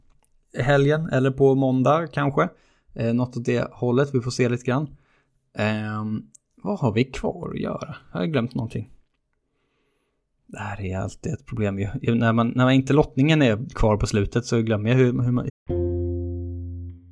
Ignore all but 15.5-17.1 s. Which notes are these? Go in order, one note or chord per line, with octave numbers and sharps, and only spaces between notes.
F2 F3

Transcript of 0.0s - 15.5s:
helgen eller på måndag kanske. Eh, något åt det hållet, vi får se lite grann. Eh, vad har vi kvar att göra? Jag har glömt någonting. Det här är alltid ett problem. När, man, när man inte lottningen är kvar på slutet så glömmer jag hur, hur,